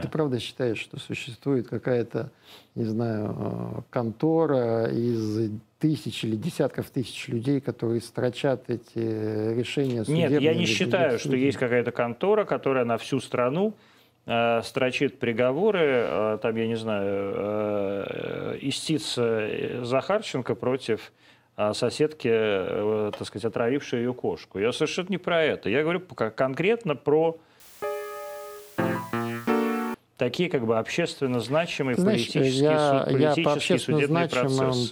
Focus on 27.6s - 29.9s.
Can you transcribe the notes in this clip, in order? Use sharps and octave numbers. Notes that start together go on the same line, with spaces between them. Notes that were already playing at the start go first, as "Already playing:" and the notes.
G#4 D5
A2 C3 F3
B5
A#2
A#3 D4 F#4 A4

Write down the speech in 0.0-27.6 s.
ты правда считаешь, что существует какая-то, не знаю, контора из тысяч или десятков тысяч людей, которые строчат эти решения Нет, я не считаю, что есть какая-то контора, которая на всю страну строчит приговоры, э, там, я не знаю, э, истица э, Захарченко против э, соседки, э, так сказать, отравившей ее кошку. Я совершенно не про это. Я говорю конкретно про